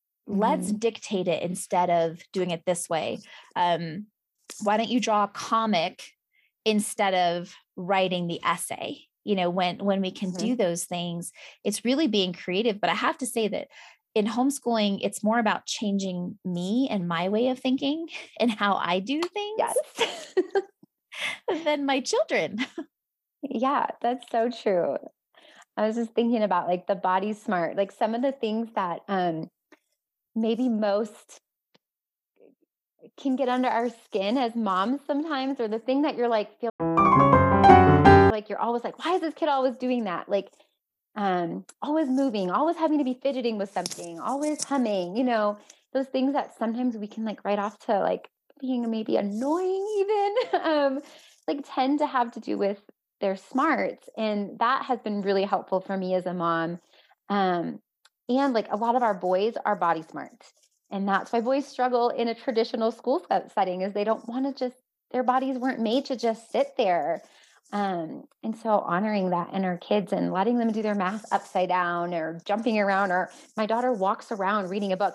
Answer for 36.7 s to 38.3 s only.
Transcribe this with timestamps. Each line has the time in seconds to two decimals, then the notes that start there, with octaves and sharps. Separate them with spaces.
36.80 E3
36.97 G3 D6
37.05 C#6
37.12 C6
37.16 C#3 C#5 C#6
37.32 F#2 C5 C6
37.51 G3
37.64 G5
37.69 F#2 F#4 F#5
37.87 D3
38.05 F#2 G4 G5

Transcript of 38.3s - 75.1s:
like you're always like, why is this kid always doing that? Like, um, always moving, always having to be fidgeting with something, always humming, you know, those things that sometimes we can like write off to like being maybe annoying, even, um, like tend to have to do with their smarts. And that has been really helpful for me as a mom. Um, and like a lot of our boys are body smart. And that's why boys struggle in a traditional school setting is they don't want to just their bodies weren't made to just sit there. Um, and so honoring that in our kids and letting them do their math upside down or jumping around, or my daughter walks around reading a book.